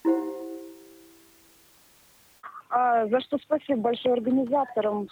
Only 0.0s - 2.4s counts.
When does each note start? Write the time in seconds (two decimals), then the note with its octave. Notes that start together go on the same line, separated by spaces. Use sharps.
0.05 E4 G4 C5 F#5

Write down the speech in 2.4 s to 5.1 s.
а, за что спасибо большое организаторам.